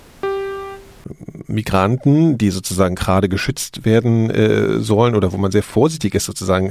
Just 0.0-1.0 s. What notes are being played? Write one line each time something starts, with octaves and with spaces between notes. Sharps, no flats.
G4